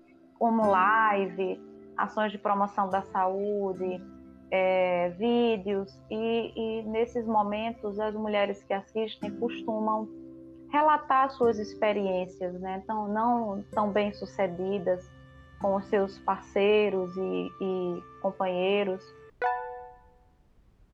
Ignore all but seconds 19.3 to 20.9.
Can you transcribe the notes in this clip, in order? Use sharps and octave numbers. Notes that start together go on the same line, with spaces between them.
B4 F#5 A5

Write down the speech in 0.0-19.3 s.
como live, ações de promoção da saúde, é, vídeos, e, e nesses momentos as mulheres que assistem costumam relatar suas experiências, né? Então, não tão bem sucedidas com os seus parceiros e, e companheiros